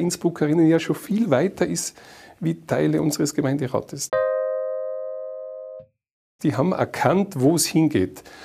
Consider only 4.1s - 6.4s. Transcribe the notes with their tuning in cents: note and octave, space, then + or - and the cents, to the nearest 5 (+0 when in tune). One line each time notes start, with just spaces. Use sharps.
C5 +0 D#5 +0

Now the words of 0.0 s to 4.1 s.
Innsbruckerinnen ja schon viel weiter ist wie Teile unseres Gemeinderates.